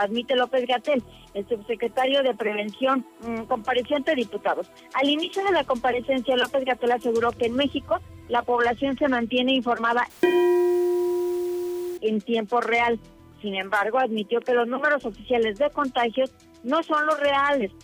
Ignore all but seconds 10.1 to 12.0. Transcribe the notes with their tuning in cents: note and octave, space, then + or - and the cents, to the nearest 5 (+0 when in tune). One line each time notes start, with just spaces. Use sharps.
F4 +25